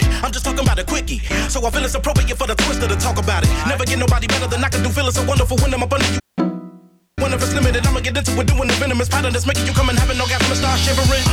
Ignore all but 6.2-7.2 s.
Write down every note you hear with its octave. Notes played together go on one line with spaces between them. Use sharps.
F3 F#3 B3 D#4 E4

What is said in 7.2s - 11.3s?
When if it's limited, I'ma get into it doing the venomous pattern that's making you come and having no gas and start shivering.